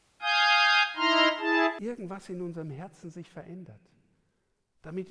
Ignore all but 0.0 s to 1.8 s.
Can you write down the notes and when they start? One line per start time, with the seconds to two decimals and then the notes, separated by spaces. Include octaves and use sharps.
0.22 F5 G#5 D#6 G6
0.97 D#4 E4 A#5 C6 F6
1.39 E4 G#4 A5